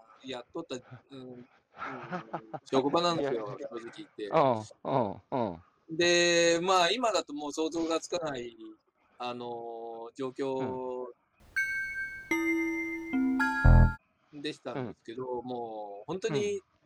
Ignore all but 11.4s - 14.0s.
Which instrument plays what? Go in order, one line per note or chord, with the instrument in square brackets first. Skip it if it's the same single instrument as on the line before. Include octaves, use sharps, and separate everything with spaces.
[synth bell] G6 C#7
E4 C7
C4
A5 F6 G#6
[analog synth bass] E1